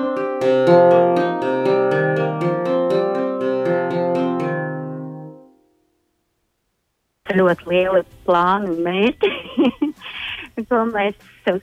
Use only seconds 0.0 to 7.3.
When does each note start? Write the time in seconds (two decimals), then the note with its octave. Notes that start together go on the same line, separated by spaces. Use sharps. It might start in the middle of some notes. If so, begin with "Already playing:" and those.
Already playing: C4 D4
0.16 G4
0.41 C3
0.67 F3
0.91 A#3
1.16 D#4
1.42 C3
1.65 G3
1.91 D#3
2.16 A#3
2.41 F3
2.65 C4
2.90 G3
3.15 C4
3.41 C3
3.65 F3
3.91 F3
4.15 C4
4.40 D#3